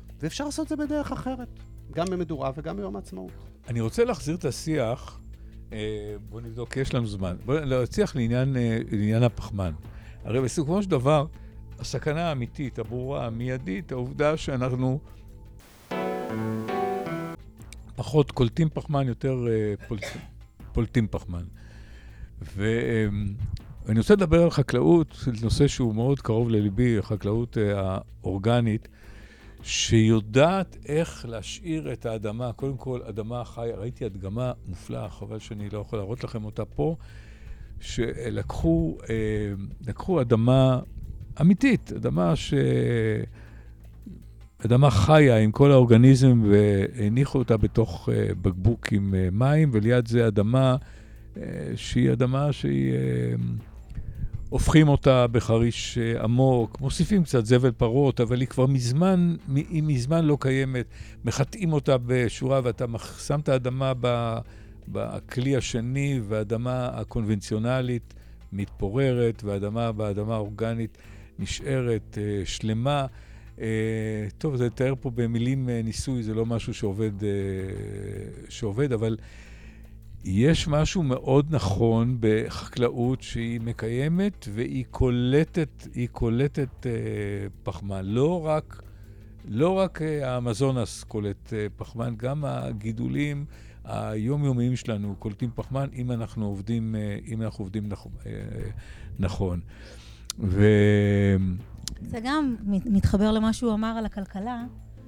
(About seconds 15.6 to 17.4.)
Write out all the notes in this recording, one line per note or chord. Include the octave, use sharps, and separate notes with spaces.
F#3 B3 E4 A4
A2
G3 B3 F#4
E3